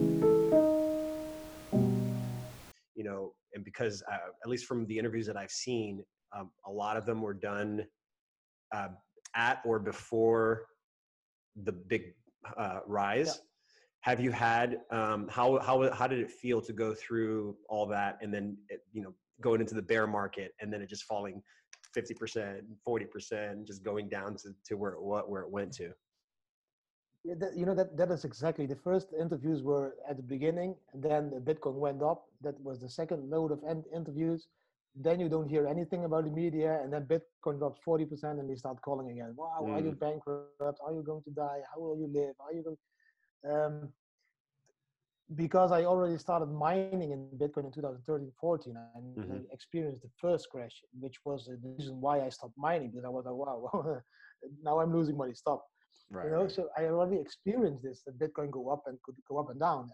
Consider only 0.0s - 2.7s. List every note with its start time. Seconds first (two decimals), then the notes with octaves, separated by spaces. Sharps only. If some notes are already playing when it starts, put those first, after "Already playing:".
Already playing: C#3 E3 G#3
0.22 A4
0.52 D#4
1.72 B2 G3